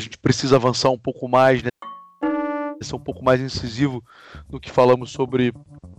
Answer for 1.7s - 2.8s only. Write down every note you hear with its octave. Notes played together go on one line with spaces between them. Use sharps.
C#6
D4 D#4 B4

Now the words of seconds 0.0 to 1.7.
gente precisa avançar um pouco mais, né?